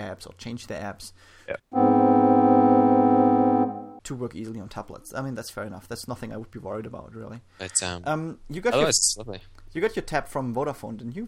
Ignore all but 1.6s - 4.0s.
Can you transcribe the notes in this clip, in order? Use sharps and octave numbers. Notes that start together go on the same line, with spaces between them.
G#2 B3 C4